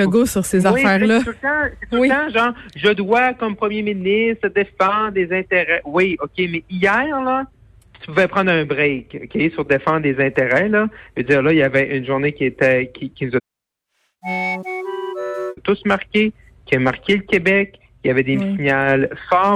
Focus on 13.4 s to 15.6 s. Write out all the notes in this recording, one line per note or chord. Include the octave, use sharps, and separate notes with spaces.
F#3 F#5 A5
F#4 F#5
G4 B5
B4 D5 E6
F#4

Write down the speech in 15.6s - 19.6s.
tous marqués, qui a marqué le Québec, il y avait des signaux forts.